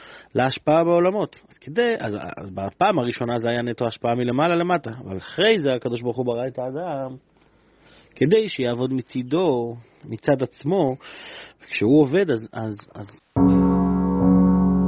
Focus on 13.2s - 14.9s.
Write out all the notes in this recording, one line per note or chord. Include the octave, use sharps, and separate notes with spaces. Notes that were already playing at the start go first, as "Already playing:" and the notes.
C#2 C#3 F#3
C#2 C#3 F#3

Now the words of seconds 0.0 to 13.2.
להשפעה בעולמות. אז כדי, אז, אז בפעם הראשונה זה היה נטו השפעה מלמעלה למטה, אבל אחרי זה הקדוש ברוך הוא ברא את האדם כדי שיעבוד מצידו, מצד עצמו, וכשהוא עובד, אז, אז, אז